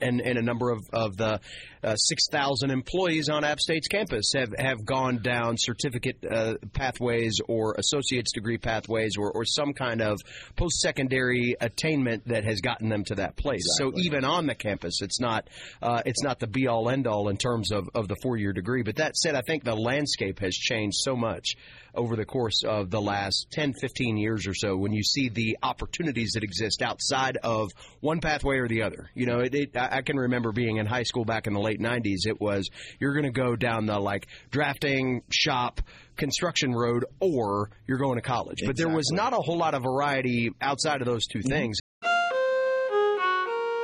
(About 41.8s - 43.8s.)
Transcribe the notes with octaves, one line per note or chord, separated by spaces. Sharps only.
F5
C5
G#4
F#4
A#4